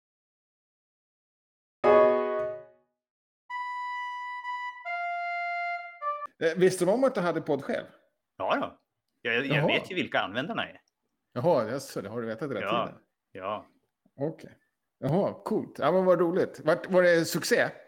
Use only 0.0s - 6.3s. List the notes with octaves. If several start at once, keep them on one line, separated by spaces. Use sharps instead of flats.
B3 F#4 G#4 C#5 D#5 G#5
B5
B5
F5
D5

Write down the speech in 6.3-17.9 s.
Eh, Visste de om att du hade podd själv? ja då. Jag, jag vet ju vilka användarna är. Jaha, jaså, det har du vetat hela Ja, tiden? ja. Okej. Jaha, coolt. Ja, men vad roligt. Var, var det succé?